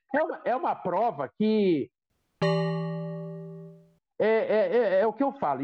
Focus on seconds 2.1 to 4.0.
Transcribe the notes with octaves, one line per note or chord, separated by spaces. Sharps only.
E3 G4 D5 C#6 A#6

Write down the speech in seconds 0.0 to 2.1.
É uma, é uma prova que